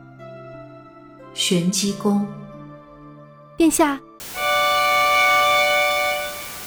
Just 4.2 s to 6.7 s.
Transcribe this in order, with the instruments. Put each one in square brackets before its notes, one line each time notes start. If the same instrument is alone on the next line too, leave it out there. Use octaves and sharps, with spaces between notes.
[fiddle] D5 F#5